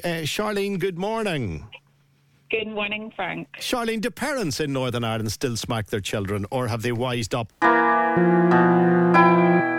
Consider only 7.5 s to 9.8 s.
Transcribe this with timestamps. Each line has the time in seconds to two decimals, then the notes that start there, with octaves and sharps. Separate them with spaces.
7.62 E3 A#3
8.17 F3
8.51 B2
9.14 E4 G5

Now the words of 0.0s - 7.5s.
Uh, Charlene, good morning. Good morning, Frank. Charlene, do parents in Northern Ireland still smack their children, or have they wised up